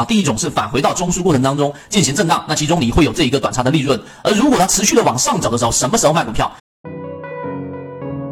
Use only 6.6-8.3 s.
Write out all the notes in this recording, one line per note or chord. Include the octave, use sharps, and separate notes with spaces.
F#2 D#3 B4
C#5
B4
F#2 C#3 A#4
B4
D#2 C#3 C#5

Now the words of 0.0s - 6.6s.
第一种是返回到中枢过程当中进行震荡，那其中你会有这一个短差的利润。而如果它持续的往上走的时候，什么时候卖股票？